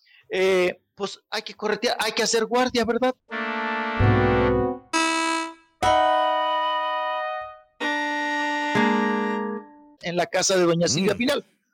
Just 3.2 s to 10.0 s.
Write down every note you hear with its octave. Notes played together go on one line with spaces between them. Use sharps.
A3 A#3 D4
B1 G#2 B3 C4 F#4
E4
D#4 D#5 E5 F#5 B5
D4 A#5
G#3 A#3